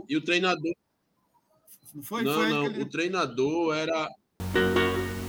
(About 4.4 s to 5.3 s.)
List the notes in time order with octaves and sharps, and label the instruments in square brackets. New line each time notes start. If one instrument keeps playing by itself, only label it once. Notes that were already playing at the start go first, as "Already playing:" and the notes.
Already playing: [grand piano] F#1 F#2 F#3 A#3
[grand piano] F#1 F#2 F#3 A#3 [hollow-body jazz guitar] F#4 A#4
[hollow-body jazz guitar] F#4 A#4